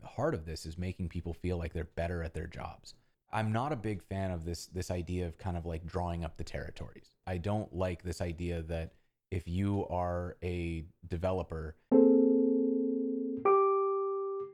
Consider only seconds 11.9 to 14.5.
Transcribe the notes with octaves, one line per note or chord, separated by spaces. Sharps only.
A#3 C4 G#4 A4
G4 D6